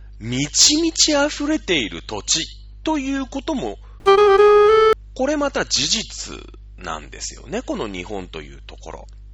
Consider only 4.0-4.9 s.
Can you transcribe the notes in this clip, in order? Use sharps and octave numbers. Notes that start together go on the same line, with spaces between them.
G4
G#4
G4
G#4
A4